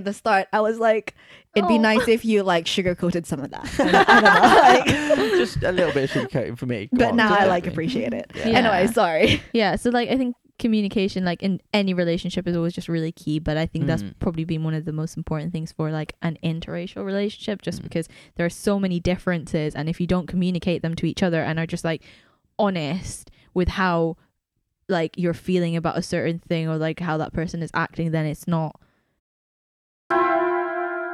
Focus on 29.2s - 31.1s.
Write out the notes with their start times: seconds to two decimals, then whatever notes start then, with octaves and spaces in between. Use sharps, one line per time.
30.10 E4 F4 E5 G5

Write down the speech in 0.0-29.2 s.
at the start, I was like, it'd be Oh. nice if you like sugarcoated some of that. I don't know, like, just a little bit of sugarcoating for me. Go but on, now I like me. appreciate it. Yeah. Yeah. Anyway, sorry. Yeah, so like I think communication like in any relationship is always just really key, but I think that's Mm. probably been one of the most important things for like an interracial relationship just Mm. because there are so many differences and if you don't communicate them to each other and are just like honest with how like you're feeling about a certain thing or like how that person is acting then it's not